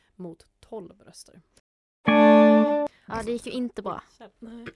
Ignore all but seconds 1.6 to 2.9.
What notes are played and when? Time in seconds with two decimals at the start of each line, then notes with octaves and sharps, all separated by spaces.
2.08 A3 D4 D5 G#5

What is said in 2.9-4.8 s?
Ja, det gick ju inte bra. Nej.